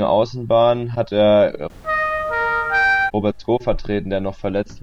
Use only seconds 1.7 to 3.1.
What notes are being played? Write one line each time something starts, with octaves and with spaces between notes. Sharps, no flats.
D#5
A#4
G5